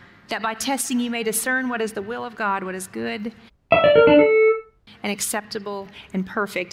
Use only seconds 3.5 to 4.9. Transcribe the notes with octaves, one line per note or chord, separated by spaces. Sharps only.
E5
D5
A#4
D4
A4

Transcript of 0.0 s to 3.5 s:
that by testing you may discern what is the will of God, what is good